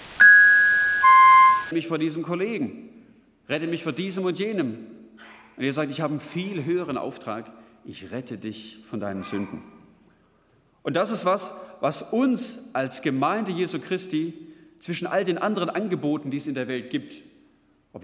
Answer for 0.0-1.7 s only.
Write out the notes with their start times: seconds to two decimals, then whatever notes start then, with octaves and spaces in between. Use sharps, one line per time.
0.20 F#6 G#6
1.04 C6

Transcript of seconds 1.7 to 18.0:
mich vor diesem Kollegen. Rette mich vor diesem und jenem. Und ihr sagt, ich habe einen viel höheren Auftrag. Ich rette dich von deinen Sünden. Und das ist was, was uns als Gemeinde Jesu Christi zwischen all den anderen Angeboten, die es in der Welt gibt, ob